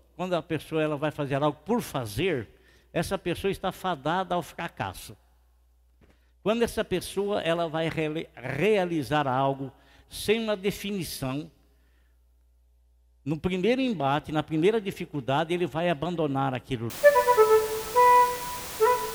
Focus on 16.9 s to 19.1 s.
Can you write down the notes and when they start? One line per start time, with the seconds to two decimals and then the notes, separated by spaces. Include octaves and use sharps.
17.03 D5
17.14 B4
17.25 B4
17.36 A4
17.48 A4
17.94 B4
18.79 A4
18.85 B4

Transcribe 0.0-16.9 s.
quando a pessoa ela vai fazer algo por fazer, essa pessoa está fadada ao fracasso. Quando essa pessoa ela vai realizar algo sem uma definição, no primeiro embate, na primeira dificuldade, ele vai abandonar aquilo